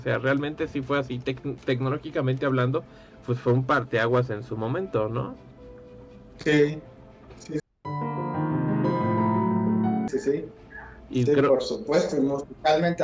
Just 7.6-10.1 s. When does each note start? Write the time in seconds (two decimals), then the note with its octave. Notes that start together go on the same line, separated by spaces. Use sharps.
7.85 D3 B5
8.01 A#3
8.17 F3
8.34 D#3
8.51 C3
8.68 G#3
8.84 F3 B5
9.00 A2 B5
9.17 A3 A#5
9.34 F#3
9.50 A2
9.67 A3
9.84 C#3 F#5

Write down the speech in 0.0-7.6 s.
sea, realmente sí fue así, tec- tecnológicamente hablando, pues fue un parteaguas en su momento, ¿no? Sí, sí,